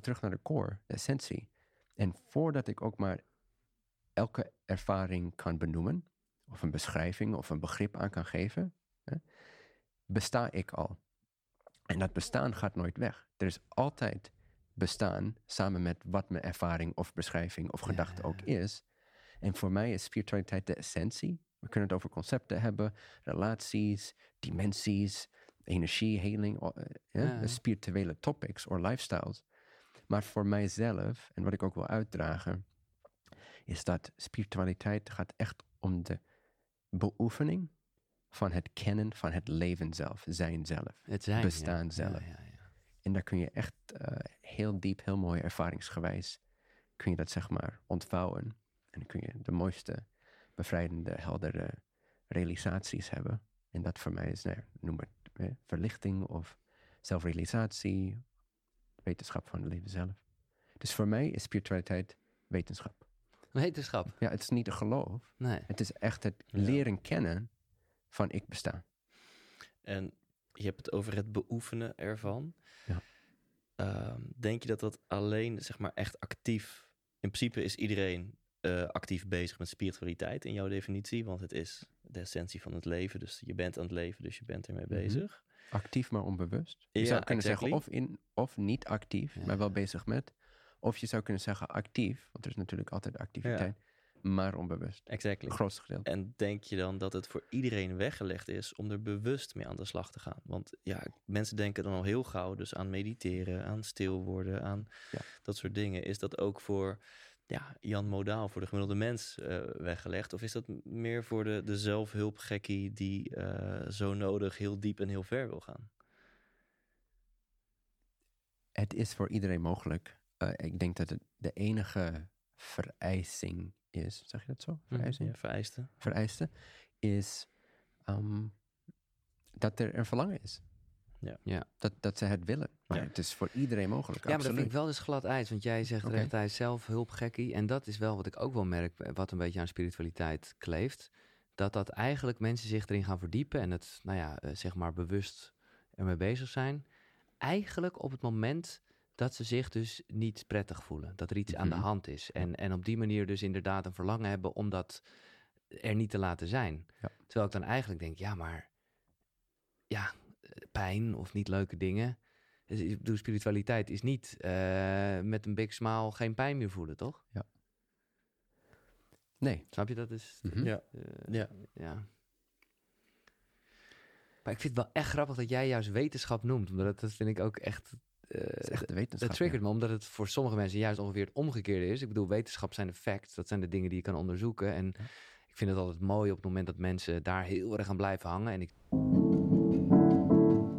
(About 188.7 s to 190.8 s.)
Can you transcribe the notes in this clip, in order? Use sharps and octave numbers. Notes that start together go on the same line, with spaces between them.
G#1
F#2 D3 A3 E4
G#1
F#2 D3 A3 E4
G#1
F#2 D3 A3 E4
G#1
F#2 D3 A3 E4
A2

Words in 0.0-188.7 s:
terug naar de core, de essentie. En voordat ik ook maar elke ervaring kan benoemen, of een beschrijving of een begrip aan kan geven, hè, besta ik al. En dat bestaan gaat nooit weg. Er is altijd bestaan samen met wat mijn ervaring of beschrijving of gedachte ook is. En voor mij is spiritualiteit de essentie. We kunnen het over concepten hebben, relaties, dimensies, energie, heling, eh, ja, Ja. spirituele topics of lifestyles. Maar voor mijzelf, en wat ik ook wil uitdragen, is dat spiritualiteit gaat echt om de beoefening van het kennen van het leven zelf, zijn zelf. Het zijn. bestaan ja. zelf. Ja. En daar kun je echt eh, heel diep, heel mooi ervaringsgewijs, kun je dat zeg maar ontvouwen. En dan kun je de mooiste, bevrijdende, heldere realisaties hebben. En dat voor mij is, nou, noem het eh, verlichting of zelfrealisatie, wetenschap van het leven zelf. Dus voor mij is spiritualiteit wetenschap. Wetenschap. Ja, het is niet een geloof. Nee. Het is echt het leren kennen van ik besta. En je hebt het over het beoefenen ervan. Ja. Ehm, denk je dat dat alleen, zeg maar, echt actief... In principe is iedereen eh, actief bezig met spiritualiteit in jouw definitie. Want het is de essentie van het leven. Dus je bent aan het leven, dus je bent ermee Mhm. bezig. Actief, maar onbewust. Je Ja, zou kunnen exactly. zeggen of, in, of niet actief, Ja. maar wel bezig met. Of je zou kunnen zeggen actief, want er is natuurlijk altijd activiteit, maar onbewust. Exactly. Het grootste gedeelte. En denk je dan dat het voor iedereen weggelegd is om er bewust mee aan de slag te gaan? Want ja, mensen denken dan al heel gauw dus aan mediteren, aan stil worden, aan Ja. dat soort dingen. Is dat ook voor ja, Jan Modaal, voor de gemiddelde mens eh, weggelegd? Of is dat meer voor de, de zelfhulpgekkie die eh, zo nodig heel diep en heel ver wil gaan? Het is voor iedereen mogelijk. Eh, ik denk dat het de enige vereising is, zeg je dat zo? Vereising? Ja, vereisten. Vereiste is ehm, dat er een verlangen is. Ja. Dat, dat ze het willen. Maar Ja. het is voor iedereen mogelijk. Ja, maar dat vind ik wel dus glad ijs. Want jij zegt Oké. recht, hij is zelf hulpgekkie. En dat is wel wat ik ook wel merk, wat een beetje aan spiritualiteit kleeft. Dat dat eigenlijk mensen zich erin gaan verdiepen en het, nou ja, eh, zeg maar bewust ermee bezig zijn. Eigenlijk op het moment dat ze zich dus niet prettig voelen. Dat er iets aan de Mhm. hand is. En, en op die manier dus inderdaad een verlangen hebben om dat er niet te laten zijn. Ja. Terwijl ik dan eigenlijk denk, ja, maar ja, eh, pijn of niet leuke dingen. Dus Ik bedoel, spiritualiteit is niet eh, met een big smile geen pijn meer voelen, toch? Nee. Snap je dat? Is, Mhm. Ja. eh, Ja. ja. Maar ik vind het wel echt grappig dat jij juist wetenschap noemt. Omdat dat vind ik ook echt... Het is echt de het wetenschap. triggert ja. me, omdat het voor sommige mensen juist ongeveer het omgekeerde is. Ik bedoel, wetenschap zijn de facts. Dat zijn de dingen die je kan onderzoeken. En ik vind het altijd mooi op het moment dat mensen daar heel erg aan blijven hangen. En ik